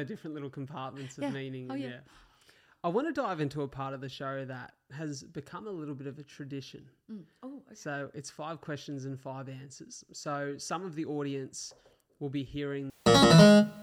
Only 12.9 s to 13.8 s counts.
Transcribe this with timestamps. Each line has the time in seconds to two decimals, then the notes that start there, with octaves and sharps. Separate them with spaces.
13.06 A#2
13.15 C#4
13.23 A#2
13.31 E3
13.39 G#3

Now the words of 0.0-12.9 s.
different little compartments of Yeah. meaning. Oh, yeah. yeah. I want to dive into a part of the show that has become a little bit of a tradition. Oh, okay. So it's five questions and five answers. So some of the audience will be hearing